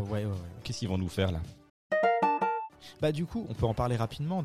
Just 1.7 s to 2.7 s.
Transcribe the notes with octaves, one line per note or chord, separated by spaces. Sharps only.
D#5
A#4 F5
D4 A5
A#4 A5